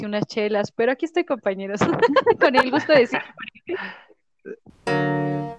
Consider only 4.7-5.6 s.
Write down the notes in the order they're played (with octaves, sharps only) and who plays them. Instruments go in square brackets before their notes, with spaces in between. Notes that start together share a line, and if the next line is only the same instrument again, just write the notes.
[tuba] D3 [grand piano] F#3 [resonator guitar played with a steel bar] A#3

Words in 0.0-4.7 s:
y unas chelas, pero aquí estoy, compañeros, con el gusto de decir.